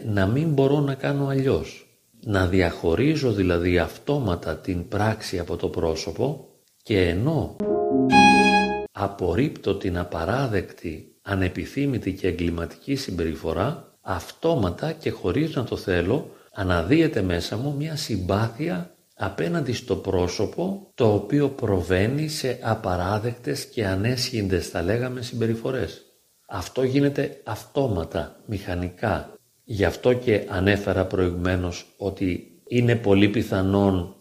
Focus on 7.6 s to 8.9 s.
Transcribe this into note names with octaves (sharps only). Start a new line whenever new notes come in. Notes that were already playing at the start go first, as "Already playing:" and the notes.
Already playing: G#3
F4
C3
C2 G#5
G#3
F4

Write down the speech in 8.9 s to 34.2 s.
απορρίπτω την απαράδεκτη, ανεπιθύμητη και εγκληματική συμπεριφορά, αυτόματα και χωρίς να το θέλω, αναδύεται μέσα μου μια συμπάθεια απέναντι στο πρόσωπο το οποίο προβαίνει σε απαράδεκτες και ανέσχυντες θα λέγαμε συμπεριφορές. Αυτό γίνεται αυτόματα, μηχανικά. Γι' αυτό και ανέφερα προηγουμένως ότι είναι πολύ πιθανόν